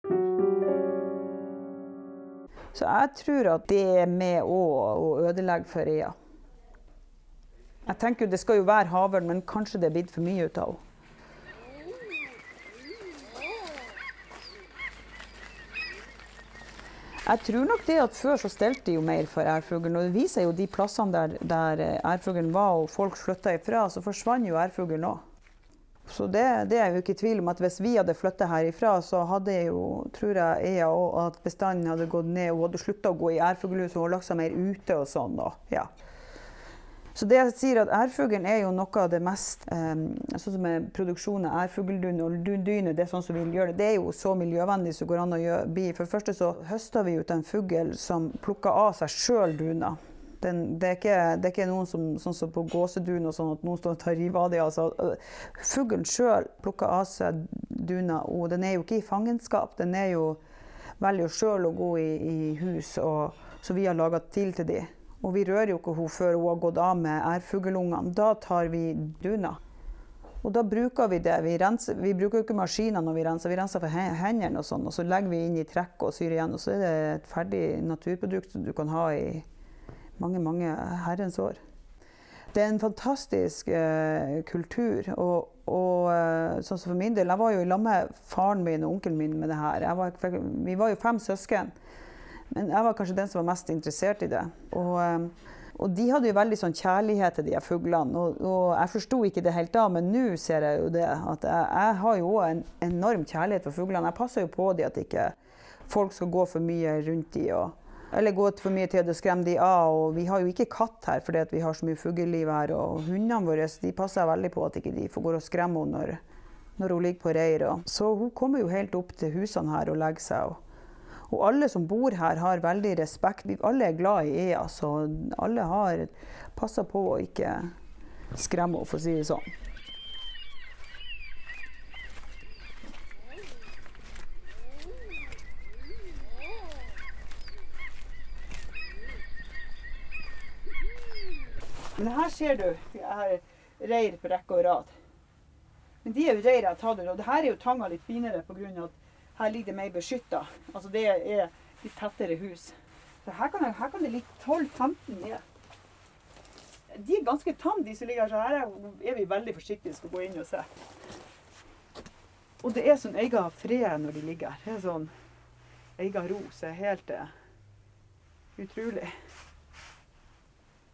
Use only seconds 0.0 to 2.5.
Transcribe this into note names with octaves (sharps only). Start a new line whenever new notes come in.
G4
F#3 F#4
G3 G4
D5
C#4 C#5